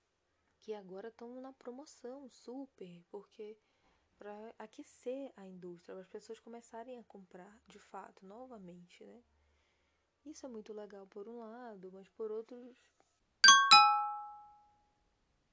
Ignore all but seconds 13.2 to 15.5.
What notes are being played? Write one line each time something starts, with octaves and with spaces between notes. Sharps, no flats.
C#6 G6
G#5 E6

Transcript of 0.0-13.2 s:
que agora estão na promoção super, porque para aquecer a indústria, para as pessoas começarem a comprar de fato novamente, né? Isso é muito legal por um lado, mas por outros